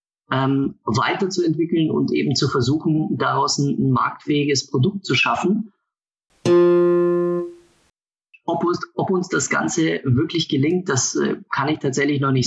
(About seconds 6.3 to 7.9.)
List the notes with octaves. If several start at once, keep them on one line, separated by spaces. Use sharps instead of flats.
F3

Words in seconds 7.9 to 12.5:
Ob uns, ob uns das Ganze wirklich gelingt, das äh, kann ich tatsächlich noch nicht